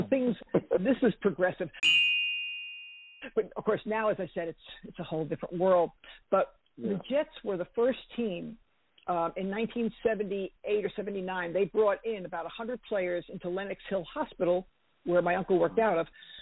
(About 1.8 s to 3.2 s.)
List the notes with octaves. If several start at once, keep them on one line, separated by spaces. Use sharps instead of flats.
D#7 F7 F#7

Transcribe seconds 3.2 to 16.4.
But of course now, as I said, it's it's a whole different world. But Yeah. the Jets were the first team um, in 1978 or 79. They brought in about 100 players into Lenox Hill Hospital, where my uncle worked out of,